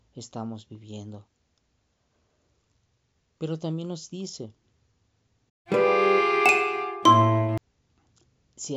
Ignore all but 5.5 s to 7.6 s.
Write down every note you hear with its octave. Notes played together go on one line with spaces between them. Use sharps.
G3 F4 G4 G#4 B4
F#5 D#7 E7
A2 A#3 E4 C6